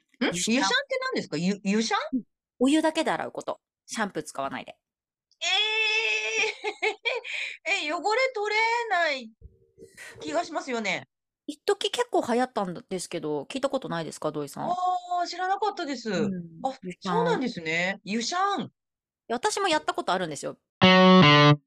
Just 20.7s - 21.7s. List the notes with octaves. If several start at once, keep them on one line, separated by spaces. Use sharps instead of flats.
F#3
D3